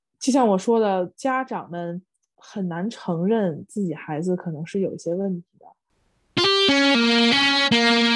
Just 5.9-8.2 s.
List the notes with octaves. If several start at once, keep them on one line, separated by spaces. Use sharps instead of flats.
F4
G4
C#4
A#3
C#4
A#3